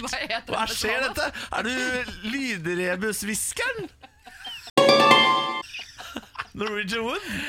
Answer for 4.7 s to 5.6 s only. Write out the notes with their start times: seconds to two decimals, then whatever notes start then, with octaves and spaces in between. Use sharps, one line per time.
4.77 C#5
4.89 D6
5.00 A5
5.11 C6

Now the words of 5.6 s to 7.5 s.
Norwegian Wood?